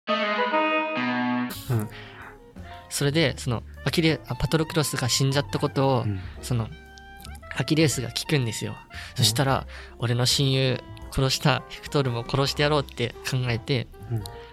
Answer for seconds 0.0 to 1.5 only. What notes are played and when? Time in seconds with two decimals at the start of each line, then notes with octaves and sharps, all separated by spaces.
0.09 A3 D#5
0.24 G#3
0.38 B4
0.52 D#4
0.97 B2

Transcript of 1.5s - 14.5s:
うんそれで、その、アキレ、あパトロクロスが死んじゃったことを。その、アキレウスが聞くんですよ。そしたら、俺の親友、殺したヘクトールも殺してやろうって考えて、うん